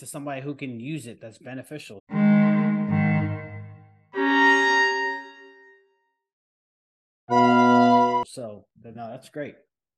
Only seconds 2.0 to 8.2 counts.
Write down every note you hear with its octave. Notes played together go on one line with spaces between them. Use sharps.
D#3 G#3
G#2 D#3
C#4 G4 A#5
B2 F5 B5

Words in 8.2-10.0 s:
So no, that's great.